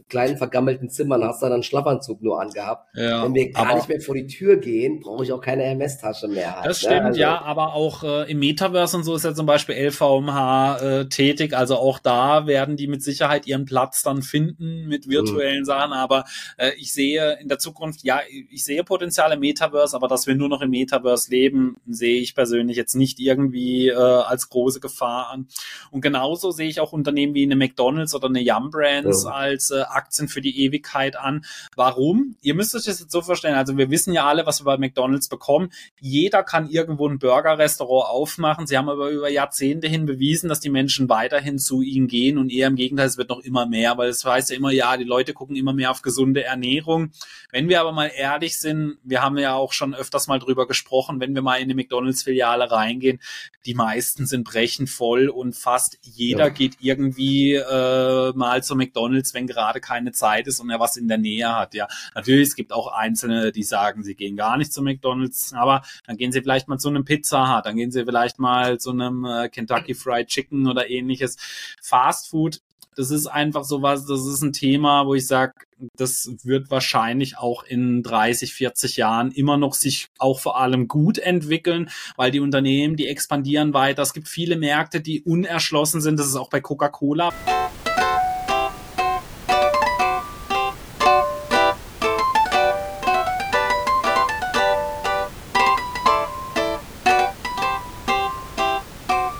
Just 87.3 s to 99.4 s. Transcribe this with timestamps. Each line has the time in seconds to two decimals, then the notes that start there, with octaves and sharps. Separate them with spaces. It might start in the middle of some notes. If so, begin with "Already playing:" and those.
Already playing: E5
87.47 F#4 A4 C5
87.86 E5
87.97 F#4 A4 C5 F#5
88.48 E4 G4 C5
88.98 F#4 C5
89.49 F#4 B4 D5 B5
89.62 D6
89.74 C6
89.82 A5
89.86 B5
89.99 F#4 C5 D6
90.50 G4 C5
91.00 A4 D5 C6
91.06 F#4
91.51 E4 G4 B4 D5
92.02 E4 A4 C5 D6
92.18 C6
92.35 A5
92.46 F#5
92.52 F#4 B4 D5 G5
93.03 F#4 C5
93.14 E5
93.26 F#5
93.40 G5
93.53 G4 B4 D5 A5
93.70 B5
93.87 C6
94.04 E4 G4 B4 D5 D6
94.16 C6
94.29 A5
94.42 F#5
94.54 G4 B4 D5 A5
95.04 G4 B4 D5
95.55 G4 C5 B5
95.66 C6
95.77 B5
95.95 B5
96.06 E4 A4 D5 C6
96.56 E4 A4 D5
97.06 F#4 B4 D5 A5
97.19 G5
97.45 B5
97.57 G4 C5
98.08 G4 C5 C6
98.57 E4 G4 C5
99.09 F#4 C5 D6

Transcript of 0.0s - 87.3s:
kleinen vergammelten Zimmer und hast dann einen Schlafanzug nur angehabt. Ja, Wenn wir gar nicht mehr vor die Tür gehen, brauche ich auch keine Hermes-Tasche mehr. Halt, das ne? stimmt, ne? also, ja, aber auch äh, im Metaverse und so ist ja zum Beispiel LVMH äh, tätig, also auch da werden die mit Sicherheit ihren Platz dann finden mit virtuellen mhm. Sachen, aber äh, ich sehe in der Zukunft, ja, ich sehe Potenzial im Metaverse, aber dass wir nur noch im Metaverse leben, sehe ich persönlich jetzt nicht irgendwie äh, als große Gefahr an. Und genauso sehe ich auch Unternehmen wie eine McDonalds oder eine Yum Brands ja. als äh, Aktien für die Ewigkeit an. Warum? Ihr müsst euch das jetzt so vorstellen. Also wir wissen ja alle, was wir bei McDonalds bekommen. Jeder kann irgendwo ein Burger-Restaurant aufmachen. Sie haben aber über Jahrzehnte hin bewiesen, dass die Menschen weiterhin zu ihnen gehen und eher im Gegenteil, es wird noch immer mehr, weil es heißt ja immer, ja, die Leute gucken immer mehr auf gesunde Ernährung. Wenn wir aber mal ehrlich sind, wir haben ja auch schon öfters mal drüber gesprochen, wenn wir mal in eine McDonalds-Filiale reingehen, die meisten sind brechend voll und fast jeder ja. geht irgendwie äh, mal zu McDonalds, wenn gerade keine Zeit ist und er was in der Nähe hat. Ja, natürlich, es gibt auch Einzelne, die sagen, sie gehen gar nicht zu McDonalds, aber dann gehen sie vielleicht mal zu einem Pizza Hut, dann gehen sie vielleicht mal zu einem äh, Kentucky Fried Chicken oder ähnliches. Fast Food das ist einfach sowas, das ist ein Thema, wo ich sage, das wird wahrscheinlich auch in 30, 40 Jahren immer noch sich auch vor allem gut entwickeln, weil die Unternehmen, die expandieren weiter. Es gibt viele Märkte, die unerschlossen sind. Das ist auch bei Coca-Cola